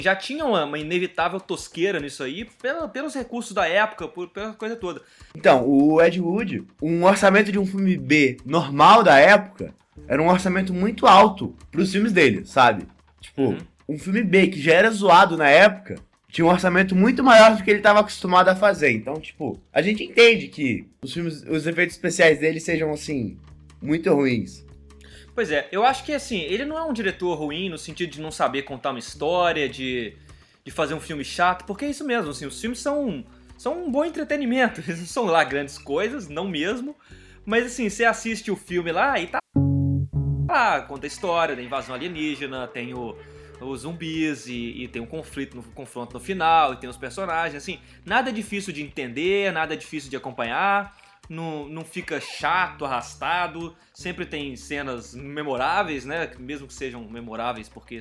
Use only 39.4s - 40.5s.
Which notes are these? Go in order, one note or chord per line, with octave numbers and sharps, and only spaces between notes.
F#2 C#3 C#4
D2 C#3